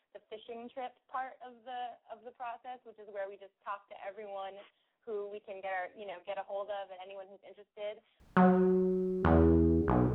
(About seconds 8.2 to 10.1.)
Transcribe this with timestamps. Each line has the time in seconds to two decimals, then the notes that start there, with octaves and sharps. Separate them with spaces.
8.37 F#3
9.25 E2
9.88 B1